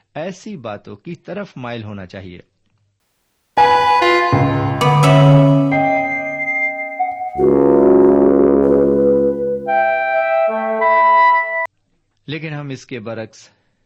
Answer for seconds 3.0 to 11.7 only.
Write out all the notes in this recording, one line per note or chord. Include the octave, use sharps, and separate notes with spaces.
B4 G#5
F4
C#2
D3 B3 D6
C#4 E5 B5
D#5 G5 C7
F#5
C#2 F#4
B4
E5 G5
E5
A3
E5 B5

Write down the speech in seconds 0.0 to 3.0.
ایسی باتوں کی طرف مائل ہونا چاہیے۔